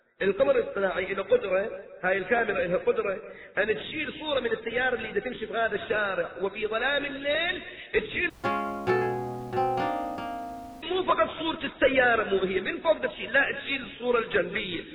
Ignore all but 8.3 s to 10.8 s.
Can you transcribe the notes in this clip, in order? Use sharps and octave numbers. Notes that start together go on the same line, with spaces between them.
G#3 C#4 F4
B2 G#3 A4
G#4
B2 C4
A#3 D4 D#4
A#3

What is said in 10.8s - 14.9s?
مو فقط صورة السيارة مو هي من فوق تشيل لا تشيل الصورة الجنبية.